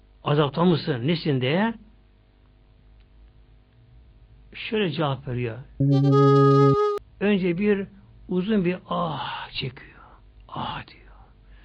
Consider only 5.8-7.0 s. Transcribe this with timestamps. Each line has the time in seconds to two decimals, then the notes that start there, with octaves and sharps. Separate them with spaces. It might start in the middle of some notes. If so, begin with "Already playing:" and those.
Already playing: C#3
5.90 G4
6.02 G4
6.10 G#4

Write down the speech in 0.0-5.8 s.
Azapta mısın? Nesin diye şöyle cevap veriyor.